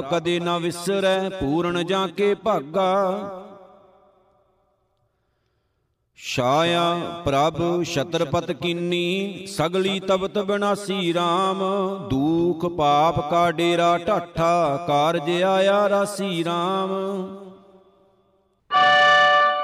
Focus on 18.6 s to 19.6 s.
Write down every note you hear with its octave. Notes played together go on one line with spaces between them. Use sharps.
D5 F#5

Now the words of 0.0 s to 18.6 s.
ਕਦੇ ਨਾ ਵਿਸਰੈ, ਪੂਰਨ ਜਾ ਕੇ ਭਾਗਾ। ਛਾਇਆ ਪ੍ਰਭ ਛਤਰਪਤ ਕੀਨੀ, ਸਗਲੀ ਤਬਤ ਬਿਨਾਸੀ RAM ਦੂਖ ਪਾਪ ਕਾ ਡੇਰਾ ਢਾਠਾ, ਕਾਰਜ ਆਇਆ ਰਾਸੀ RAM